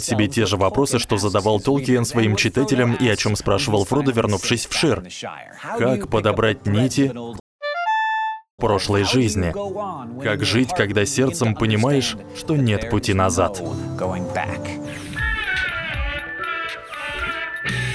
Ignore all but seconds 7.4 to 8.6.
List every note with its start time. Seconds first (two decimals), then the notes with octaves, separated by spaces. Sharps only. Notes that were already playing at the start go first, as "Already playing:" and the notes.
7.62 D5
7.74 F5
7.86 A5